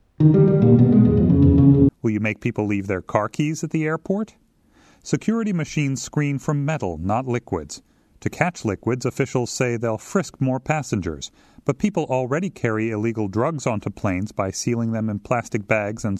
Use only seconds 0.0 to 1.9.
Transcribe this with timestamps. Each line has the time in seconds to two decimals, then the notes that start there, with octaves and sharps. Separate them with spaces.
0.20 D#3
0.34 G3
0.48 G3
0.62 A#2
0.79 B2
0.92 G#3
1.05 E2
1.17 F2
1.30 C#3
1.42 E2
1.58 C#3
1.74 D#1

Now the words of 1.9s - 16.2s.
Will you make people leave their car keys at the airport? Security machines screen for metal, not liquids. To catch liquids, officials say they'll frisk more passengers, but people already carry illegal drugs onto planes by sealing them in plastic bags and